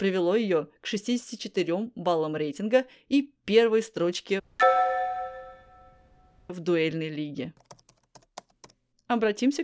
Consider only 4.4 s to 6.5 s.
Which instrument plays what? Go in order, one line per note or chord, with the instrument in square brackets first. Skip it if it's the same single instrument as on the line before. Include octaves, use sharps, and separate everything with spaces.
[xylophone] C5 F#5 E6 A6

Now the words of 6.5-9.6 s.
в дуэльной лиге. Обратимся